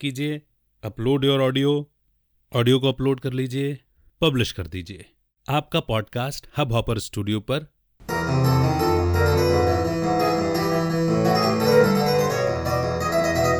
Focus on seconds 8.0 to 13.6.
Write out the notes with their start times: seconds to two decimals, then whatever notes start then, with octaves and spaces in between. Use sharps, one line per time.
8.09 E2 A#4
8.27 C3
8.44 E2 A4
8.62 D#3
8.79 F2 A4
8.97 F2
9.14 D3 A#4
9.26 A4
9.32 F2
9.38 B4
9.49 G#2
9.67 E3
9.85 E3
10.02 G#2
10.20 E3 G#4
10.37 G2
10.55 E3 G4
10.72 E3
10.90 E3
11.08 A2
11.25 E3 F#4
11.35 G#4
11.42 A2 G4
11.60 D3 A4
11.66 B4
11.71 A#4
11.78 G2
11.84 A4
11.95 D3 A4
12.06 B4
12.13 G2
12.19 C5
12.30 B2 C#5
12.47 E2
12.65 B2 D5
12.83 E2
13.01 E2 D#5
13.12 E5
13.18 E2
13.24 D#5
13.35 B2 E5
13.44 D#5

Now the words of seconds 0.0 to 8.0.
कीजिए अपलोड योर ऑडियो ऑडियो को अपलोड कर लीजिए पब्लिश कर दीजिए। आपका पॉडकास्ट हब हॉपर स्टूडियो पर